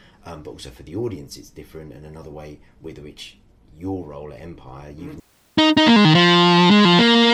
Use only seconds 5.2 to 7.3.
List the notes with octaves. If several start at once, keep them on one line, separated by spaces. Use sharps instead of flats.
D#4
D#4
A#3
G#3
D#3
F3
G#3
F3
A#3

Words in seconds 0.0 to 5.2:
um, but also for the audience it's different and another way with which your role at empire you've Mhm.